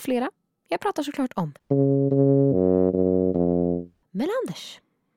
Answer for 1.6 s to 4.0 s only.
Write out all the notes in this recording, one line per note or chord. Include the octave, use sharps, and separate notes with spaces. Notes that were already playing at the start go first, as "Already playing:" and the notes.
C#3
C#3
F#2
F#2
F2